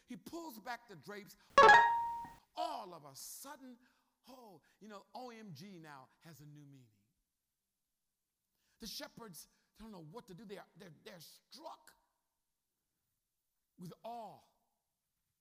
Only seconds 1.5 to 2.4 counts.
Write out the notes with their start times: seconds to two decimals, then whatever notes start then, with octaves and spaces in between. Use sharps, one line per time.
1.58 C#5
1.63 A4
1.69 G#5
1.74 A#5